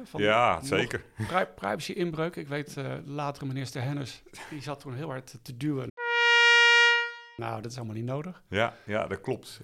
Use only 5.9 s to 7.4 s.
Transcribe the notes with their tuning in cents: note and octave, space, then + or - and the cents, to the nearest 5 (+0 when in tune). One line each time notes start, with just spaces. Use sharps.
A#4 +25